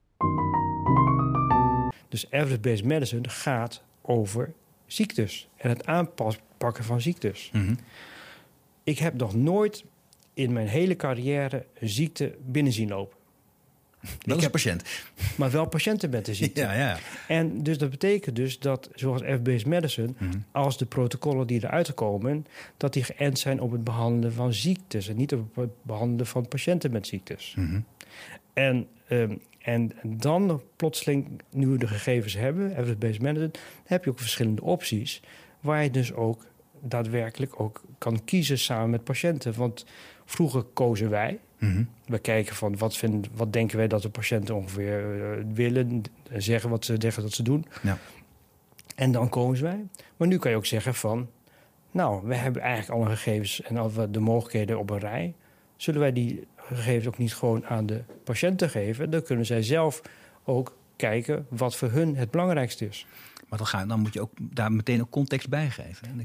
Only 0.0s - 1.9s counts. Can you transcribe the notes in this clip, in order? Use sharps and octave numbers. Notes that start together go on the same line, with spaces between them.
G1 F#2 D#3 C6
B5
A#5
C2 C3 D#3 B5
C6
C#6
D#6
D6
C2 B2 A5